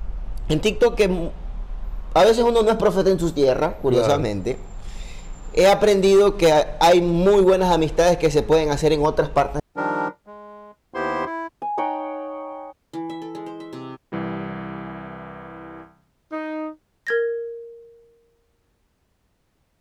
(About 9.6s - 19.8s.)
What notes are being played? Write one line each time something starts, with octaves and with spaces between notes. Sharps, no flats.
D#3 F3 G3 D4 A#4
G#3
D#2 B3 E4 G4 C5 C6
E4
G#5
D#4 C#5 F#5 G5
E3
E5
A4
G#3
C5
E5
C3
C2 E3 G3
D#4
A#4 G#6 A#6